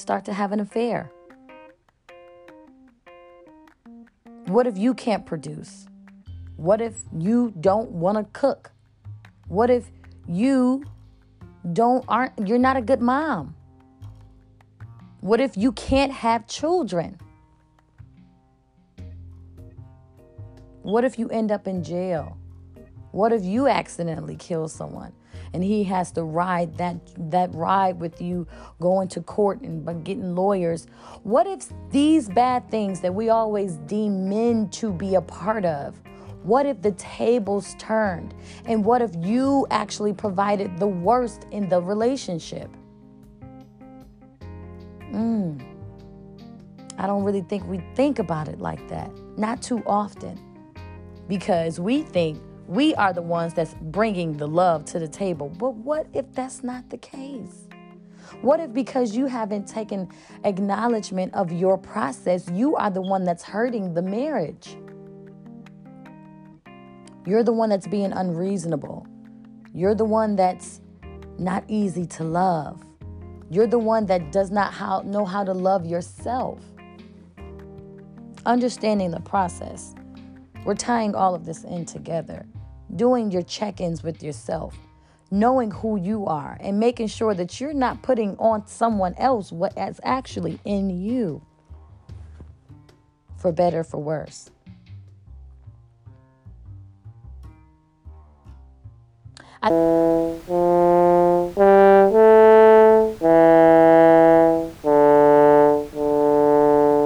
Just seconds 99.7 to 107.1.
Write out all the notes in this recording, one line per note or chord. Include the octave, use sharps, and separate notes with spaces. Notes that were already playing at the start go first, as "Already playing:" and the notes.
Already playing: E3
F3
G3
A3
E3
D3
D3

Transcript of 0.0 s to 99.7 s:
start to have an affair. What if you can't produce? What if you don't want to cook? What if you don't aren't you're not a good mom? What if you can't have children? What if you end up in jail? What if you accidentally kill someone and he has to ride that that ride with you going to court and getting lawyers? What if these bad things that we always deem men to be a part of what if the tables turned? And what if you actually provided the worst in the relationship? Mm. I don't really think we think about it like that. Not too often. Because we think we are the ones that's bringing the love to the table. But what if that's not the case? What if because you haven't taken acknowledgement of your process, you are the one that's hurting the marriage? You're the one that's being unreasonable. You're the one that's not easy to love. You're the one that does not how, know how to love yourself. Understanding the process. We're tying all of this in together. Doing your check ins with yourself. Knowing who you are and making sure that you're not putting on someone else what is actually in you. For better, for worse. I